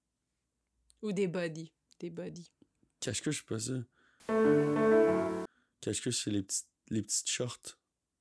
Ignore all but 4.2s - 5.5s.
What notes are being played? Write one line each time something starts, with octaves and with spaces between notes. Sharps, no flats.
A3
D3
D3
A3
E4
F#2